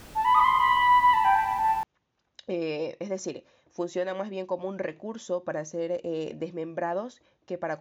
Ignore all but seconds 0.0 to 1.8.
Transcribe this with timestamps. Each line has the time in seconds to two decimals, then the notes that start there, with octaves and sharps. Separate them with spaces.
0.15 A5
0.25 B5
0.35 D#6
0.40 B5
0.44 C6
0.59 B5
1.04 B5
1.13 A5
1.24 G5
1.35 A5
1.62 A5